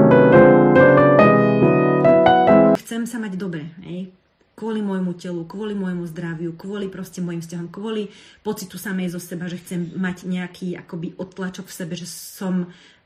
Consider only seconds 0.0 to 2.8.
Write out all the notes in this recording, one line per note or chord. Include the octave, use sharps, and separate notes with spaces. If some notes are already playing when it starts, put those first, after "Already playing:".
Already playing: C3 D#3 F#3 A3 C#4
B4
D3 F3 G#3 C4 C5
C#3 F#3 B3 D4 C5
D5
C3 E3 G#3 D#5
D3 F#3 B3 E4
F#3 B3 E4 E5
F#5
E3 G#3 C4 E4 E5